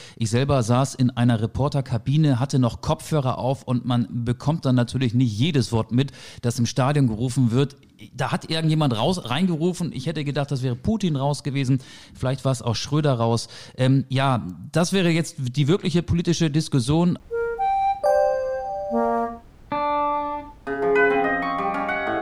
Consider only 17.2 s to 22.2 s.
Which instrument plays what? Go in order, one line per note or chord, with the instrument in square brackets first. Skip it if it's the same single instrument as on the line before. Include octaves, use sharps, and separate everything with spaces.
[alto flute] A#4
G5
[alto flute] C5 [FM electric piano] D5 G5
[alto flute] A#3
[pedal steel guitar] D4
[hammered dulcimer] C#3
F3
B4
C4
D#5
C#6
G3
C#4
F#5
A2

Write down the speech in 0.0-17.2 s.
Ich selber saß in einer Reporterkabine, hatte noch Kopfhörer auf und man bekommt dann natürlich nicht jedes Wort mit, das im Stadion gerufen wird da hat irgendjemand raus reingerufen. Ich hätte gedacht, das wäre Putin raus gewesen. Vielleicht war es auch Schröder raus. Ähm, ja, das wäre jetzt die wirkliche politische Diskussion.